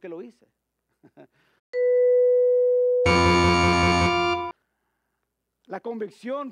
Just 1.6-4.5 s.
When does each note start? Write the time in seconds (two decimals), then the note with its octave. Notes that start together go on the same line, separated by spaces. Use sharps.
1.73 B4
3.06 F2 F4 B5 D6 F6 C#7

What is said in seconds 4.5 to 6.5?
La convicción